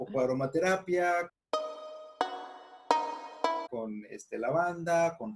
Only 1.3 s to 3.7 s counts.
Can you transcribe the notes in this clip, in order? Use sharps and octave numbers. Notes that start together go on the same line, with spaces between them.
D#5
F#4
D#4
E4